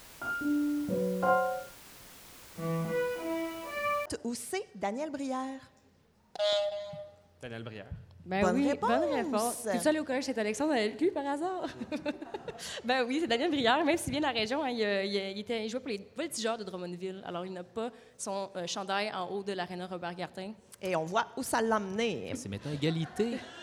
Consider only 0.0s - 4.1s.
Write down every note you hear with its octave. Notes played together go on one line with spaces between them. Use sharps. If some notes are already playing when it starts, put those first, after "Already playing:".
F6
D4
F#3 B4 C#5
C5 C#5 F#5 C6 F6
E3
B4
E4
D5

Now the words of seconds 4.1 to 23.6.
ou C. Daniel Brière? Daniel Brière. Ben Bonne oui, réponse. bonne réponse. Tu es allé au collège Saint-Alexandre par hasard? ben oui, c'est Daniel Brière, même s'il vient de la région, hein, il, euh, il, il était, il jouait pour les voltigeurs de Drummondville. Alors, il n'a pas son euh, chandail en haut de l'aréna Robert-Gartin. Et on voit où ça l'a amené. C'est maintenant égalité